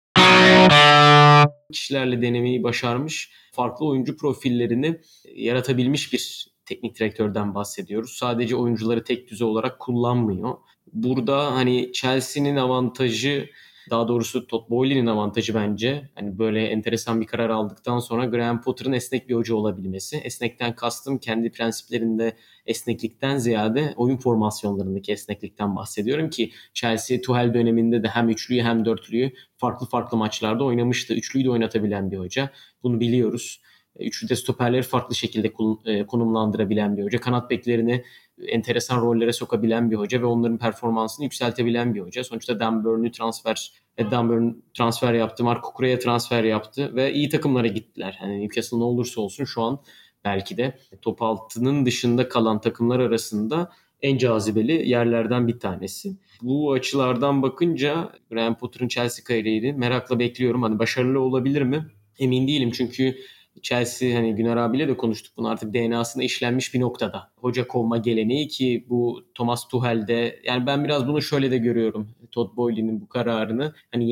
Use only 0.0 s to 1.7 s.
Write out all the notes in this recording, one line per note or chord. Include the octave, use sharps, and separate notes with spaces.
F#3 D#4
D3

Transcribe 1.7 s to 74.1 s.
kişilerle denemeyi başarmış, farklı oyuncu profillerini yaratabilmiş bir teknik direktörden bahsediyoruz. Sadece oyuncuları tek düze olarak kullanmıyor. Burada hani Chelsea'nin avantajı daha doğrusu Todd Boehly'nin avantajı bence. Hani böyle enteresan bir karar aldıktan sonra Graham Potter'ın esnek bir hoca olabilmesi. Esnekten kastım kendi prensiplerinde esneklikten ziyade oyun formasyonlarındaki esneklikten bahsediyorum ki Chelsea Tuchel döneminde de hem üçlüyü hem dörtlüyü farklı farklı maçlarda oynamıştı. Üçlüyü de oynatabilen bir hoca. Bunu biliyoruz. Üçlü de stoperleri farklı şekilde e, konumlandırabilen bir hoca. Kanat beklerini enteresan rollere sokabilen bir hoca ve onların performansını yükseltebilen bir hoca. Sonuçta Dan Burn'u transfer e, Dan Burn transfer yaptı, Mark Kukura'ya transfer yaptı ve iyi takımlara gittiler. Yani Newcastle ne olursa olsun şu an belki de top altının dışında kalan takımlar arasında en cazibeli yerlerden bir tanesi. Bu açılardan bakınca Graham Potter'ın Chelsea kariyerini merakla bekliyorum. Hani başarılı olabilir mi? Emin değilim çünkü Chelsea hani Güner abiyle de konuştuk bunu artık DNA'sına işlenmiş bir noktada. Hoca kovma geleneği ki bu Thomas Tuchel'de yani ben biraz bunu şöyle de görüyorum. Todd Boehly'nin bu kararını hani